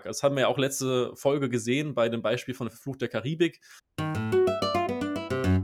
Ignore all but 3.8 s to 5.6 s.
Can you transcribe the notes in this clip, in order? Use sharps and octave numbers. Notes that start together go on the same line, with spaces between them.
D#3
A2
F#4
E5
D5
F4
B3
D4
E4
C3
F#2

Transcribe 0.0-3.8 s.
Das haben wir ja auch letzte Folge gesehen bei dem Beispiel von Fluch der Karibik.